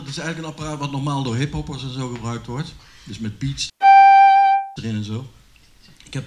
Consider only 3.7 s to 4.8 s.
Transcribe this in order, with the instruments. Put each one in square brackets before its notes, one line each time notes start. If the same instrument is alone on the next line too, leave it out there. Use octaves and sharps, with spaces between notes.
[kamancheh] G5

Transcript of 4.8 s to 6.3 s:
erin en zo. Ik heb